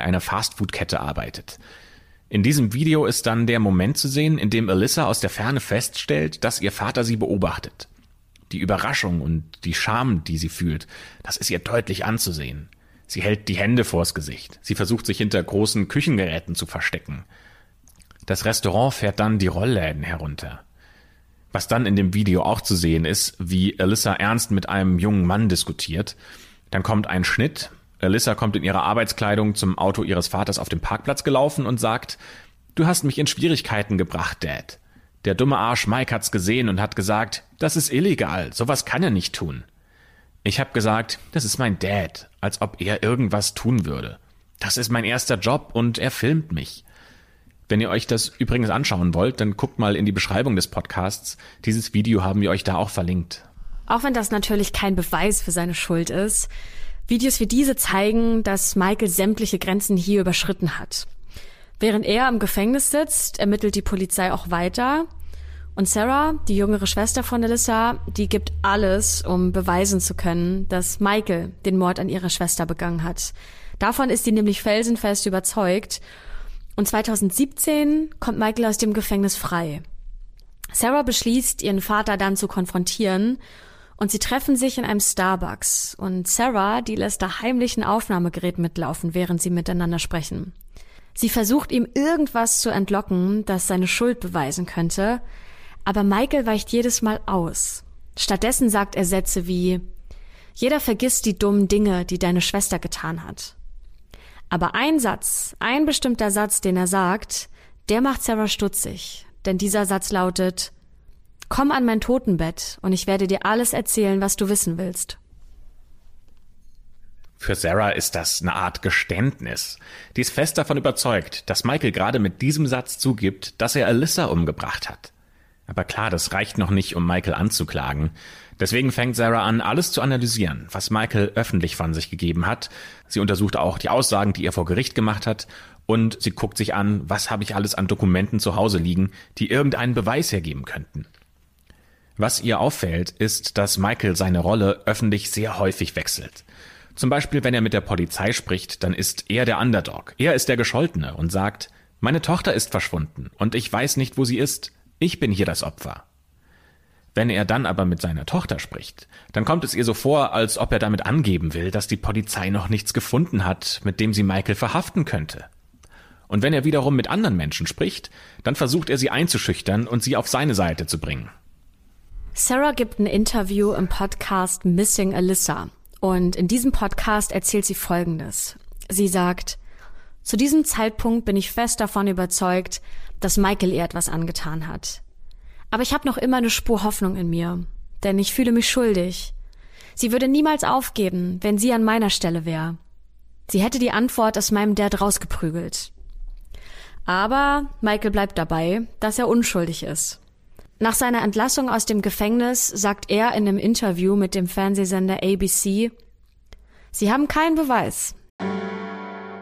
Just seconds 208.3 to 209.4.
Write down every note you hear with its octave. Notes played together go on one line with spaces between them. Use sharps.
G2 F#3 G3 A3